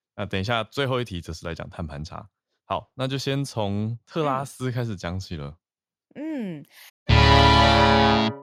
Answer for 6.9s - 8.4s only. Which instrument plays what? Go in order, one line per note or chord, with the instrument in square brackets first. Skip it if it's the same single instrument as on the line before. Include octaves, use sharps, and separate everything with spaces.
[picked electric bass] D1 [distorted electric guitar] A2 [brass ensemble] C#3 [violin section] D5 B5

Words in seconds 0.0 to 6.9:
那等一下最后一题则是来讲碳盘查。好，那就先从特拉斯开始讲起了。嗯。